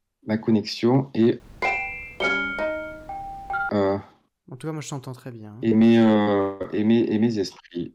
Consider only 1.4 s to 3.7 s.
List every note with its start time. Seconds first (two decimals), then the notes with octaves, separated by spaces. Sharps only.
1.62 B4 G5 C7 D7 E7
2.20 G3 C#4 F6 C#7 G7
2.58 D#4
3.09 G5
3.50 G5 F6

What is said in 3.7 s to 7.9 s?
Euh, en tout cas, moi je t'entends très bien. Et, mes, euh, et, mes, et mes esprits.